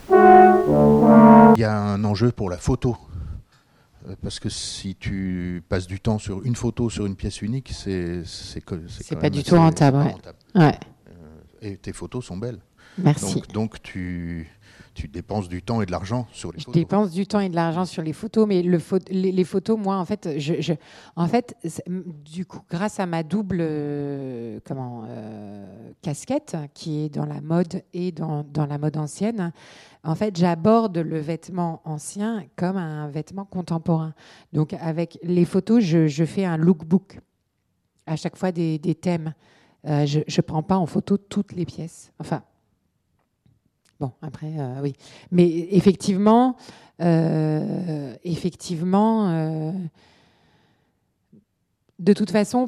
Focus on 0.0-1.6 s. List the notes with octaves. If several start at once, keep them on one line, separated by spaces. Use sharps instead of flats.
G#3 F4 F#4
D2
D3 A3 A#3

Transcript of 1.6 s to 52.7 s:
y a un enjeu pour la photo. Parce que si tu passes du temps sur une photo sur une pièce unique, c'est c'est pas du tout rentable. Ouais. Et tes photos sont belles. Merci. Donc, tu, tu dépenses du temps et de l'argent sur les photos. Je dépense du temps et de l'argent sur les photos, mais le les, photos, moi, en fait, je, en fait, du coup, grâce à ma double euh, comment euh, casquette, qui est dans la mode et dans, dans la mode ancienne, en fait, j'aborde le vêtement ancien comme un vêtement contemporain. Donc, avec les photos, je, je fais un lookbook. À chaque fois des, des thèmes. Euh, je ne prends pas en photo toutes les pièces. Enfin, bon, après, euh, oui. Mais effectivement, euh, effectivement, de toute façon,